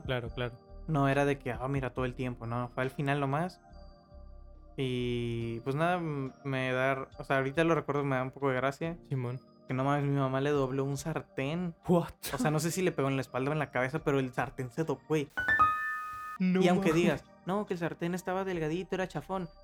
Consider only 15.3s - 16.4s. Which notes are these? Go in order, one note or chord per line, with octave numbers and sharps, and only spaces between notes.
F#6
A6
D#6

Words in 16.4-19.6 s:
No y aunque mames. digas, no, que el sartén estaba delgadito, era chafón.